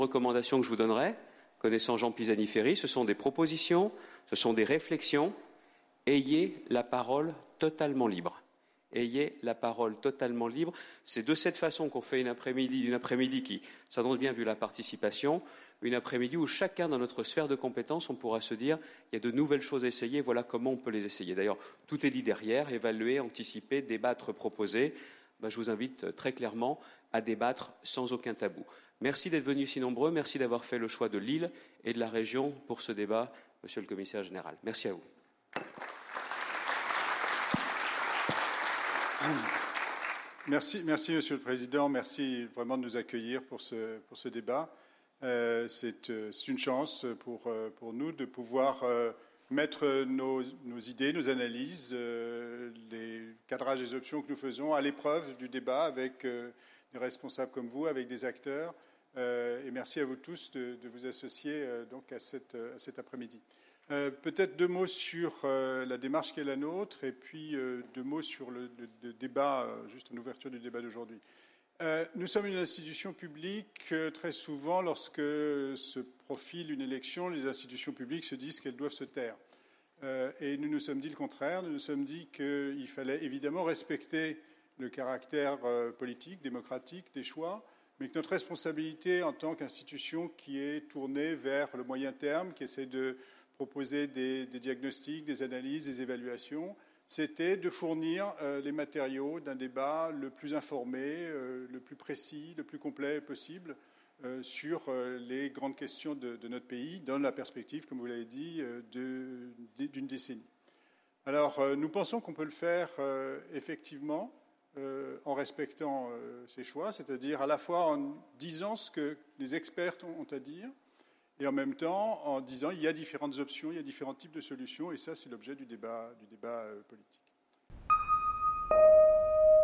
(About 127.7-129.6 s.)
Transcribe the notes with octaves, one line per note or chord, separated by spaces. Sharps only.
D#6
D#5